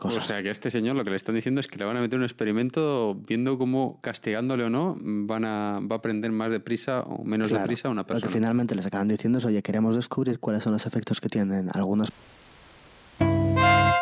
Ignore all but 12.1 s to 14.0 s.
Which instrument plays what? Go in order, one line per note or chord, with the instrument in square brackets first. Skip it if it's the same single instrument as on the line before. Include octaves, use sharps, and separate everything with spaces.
[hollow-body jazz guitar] C#2 G2 E4
[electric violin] C5 F5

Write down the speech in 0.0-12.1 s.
cosas. sea que a este señor lo que le están diciendo es que le van a meter un experimento viendo cómo castigándole o no van a, va a aprender más deprisa o menos Claro. deprisa una Lo que persona. finalmente les acaban diciendo es, oye, queremos descubrir cuáles son los efectos que tienen algunas